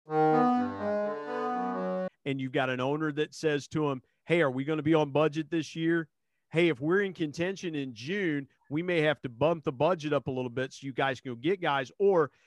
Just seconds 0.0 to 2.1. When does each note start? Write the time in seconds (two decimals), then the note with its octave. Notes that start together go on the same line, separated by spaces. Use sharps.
0.08 D#3
0.32 B3
0.55 G2
0.79 G#3
1.03 D3
1.27 B3
1.49 F#2
1.73 F#3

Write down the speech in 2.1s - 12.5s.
and you've got an owner that says to them, "Hey, are we going to be on budget this year? Hey, if we're in contention in June, we may have to bump the budget up a little bit so you guys can go get guys." Or,